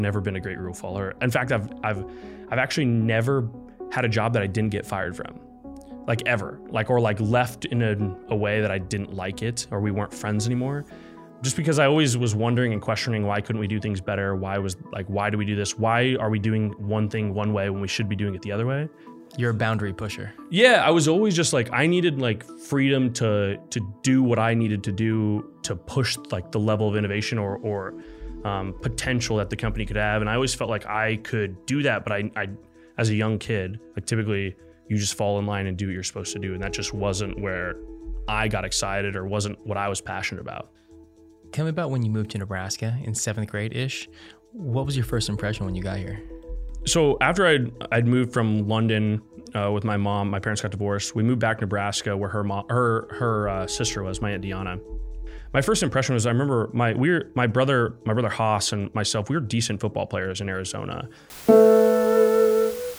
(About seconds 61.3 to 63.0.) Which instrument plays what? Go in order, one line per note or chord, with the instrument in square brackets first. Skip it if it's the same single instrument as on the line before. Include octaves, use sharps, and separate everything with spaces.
[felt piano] A3 [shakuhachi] A4 [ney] B4